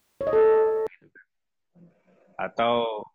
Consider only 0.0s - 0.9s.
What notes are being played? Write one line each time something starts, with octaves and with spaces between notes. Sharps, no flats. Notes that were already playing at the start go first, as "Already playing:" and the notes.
C#5
D#5
A4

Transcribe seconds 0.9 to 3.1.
gitu. Atau